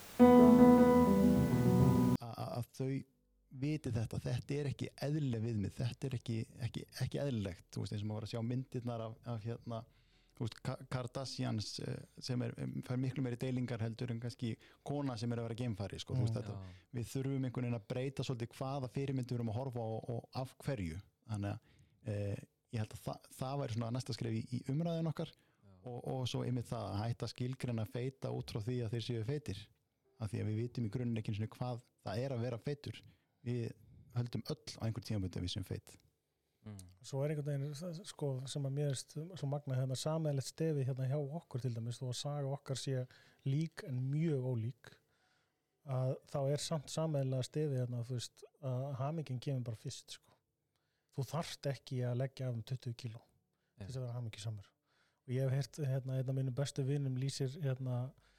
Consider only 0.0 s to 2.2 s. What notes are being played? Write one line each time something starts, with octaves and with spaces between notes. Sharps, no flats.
E2 B3
E2 A3
E2
B3
E2
E2 B3
E2
G3
E2
C2
B2
F#3
C2
B2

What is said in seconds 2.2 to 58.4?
að, að að þau viti þetta, þetta er ekki eðlileg viðmið, þetta er ekki, ekki, ekki eðlilegt, þú veist eins og maður var að sjá myndirnar af, af hérna þú veist, Ka- Kardashians eh, sem er, fær miklu meiri deilingar heldur en kannski kona sem er að vera geimfari sko, þú veist, Mm. þetta, við þurfum einhvern veginn að breyta svolítið hvaða fyrirmyndir við erum að horfa á og af hverju. Þannig að e, ég held að það, það væri svona næsta skref í, í umræðin okkar og, og svo einmitt það að hætta skilgreina feita út frá því að þeir séu feitir. Af því að við vitum í sinni hvað það er að vera feitur við höldum öll á einhvern tímaböndi að við séum feit Mm. svo er einhvern veginn sko, sem að mér er svo magna hérna samæðilegt stefi hérna hjá okkur til dæmis þó að saga okkar sé lík en mjög ólík að þá er samt samæðilega stefi hérna veist að hamingin kemur bara fyrst sko. þú þarft ekki að leggja af um 20 kíló til þess að vera hamingi samur og ég hef heyrt hérna, einn af mínum bestu vinnum lýsir hérna,